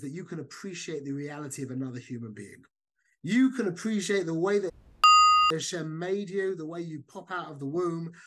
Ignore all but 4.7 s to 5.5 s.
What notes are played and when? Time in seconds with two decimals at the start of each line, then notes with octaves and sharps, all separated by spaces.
5.04 D#6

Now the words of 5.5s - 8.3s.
Hashem made you, the way you pop out of the womb,